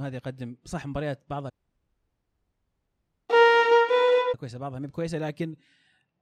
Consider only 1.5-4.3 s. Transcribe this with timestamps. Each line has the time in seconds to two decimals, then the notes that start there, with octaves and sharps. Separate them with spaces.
3.31 A#4
3.90 B4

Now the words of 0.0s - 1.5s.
هذا يقدم صح مباريات بعضها